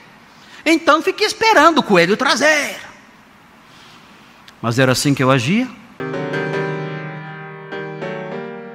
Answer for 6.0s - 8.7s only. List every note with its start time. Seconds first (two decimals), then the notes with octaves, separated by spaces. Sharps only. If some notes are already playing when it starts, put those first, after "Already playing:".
Already playing: C3 D#3
6.13 D3 F#3
6.33 D#3 G3
6.53 D#3 G3
7.72 D#3 G3
8.02 F#3 A3
8.31 G3 A#3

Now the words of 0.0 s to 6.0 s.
Então fique esperando o coelho trazer. Mas era assim que eu agia?